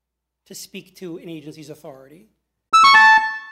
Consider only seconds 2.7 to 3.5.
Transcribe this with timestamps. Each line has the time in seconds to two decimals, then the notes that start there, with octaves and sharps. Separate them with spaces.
2.73 E6
2.84 C#6
2.94 A5